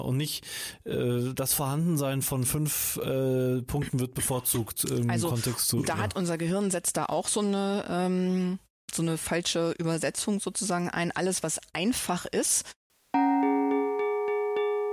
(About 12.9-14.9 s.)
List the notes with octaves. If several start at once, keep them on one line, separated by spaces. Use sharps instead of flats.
C#4 F#5 A#5
G#4
G#4
G#4
G#4
G#4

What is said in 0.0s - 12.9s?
und nicht äh, das Vorhandensein von fünf äh, Punkten wird bevorzugt im Also, Kontext zu. da ja. hat unser Gehirn setzt da auch so eine ähm, so eine falsche Übersetzung sozusagen ein. Alles, was einfach ist,